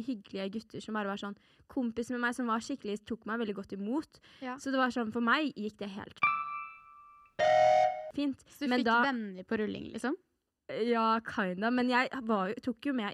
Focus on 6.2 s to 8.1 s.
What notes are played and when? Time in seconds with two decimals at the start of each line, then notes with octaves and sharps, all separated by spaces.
6.23 D6 E6
7.40 D#5 F5 F#5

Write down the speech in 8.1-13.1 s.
fint. Så du Men fikk da- venner på rulling, liksom? Ja, kinda. Men jeg var jo, tok jo med